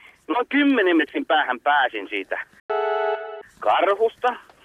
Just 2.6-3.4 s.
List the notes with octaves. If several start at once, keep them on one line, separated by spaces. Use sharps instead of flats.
G#4 A4 E5 F#5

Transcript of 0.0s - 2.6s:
noin kymmenen metrin päähän pääsin siitä